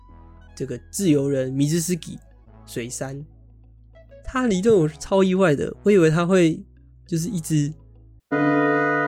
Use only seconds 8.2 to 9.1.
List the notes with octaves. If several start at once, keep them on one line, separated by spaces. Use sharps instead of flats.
D3 B4 D#5 F5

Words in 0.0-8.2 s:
这个自由人米兹斯基水山，他离队我是超意外的，我以为他会就是一直